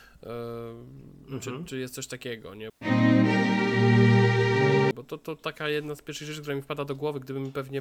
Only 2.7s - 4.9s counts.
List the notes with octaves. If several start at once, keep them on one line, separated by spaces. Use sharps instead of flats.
A#2 G3 C4 D#4
G4 A#4
A#2 G3
C#3 G#3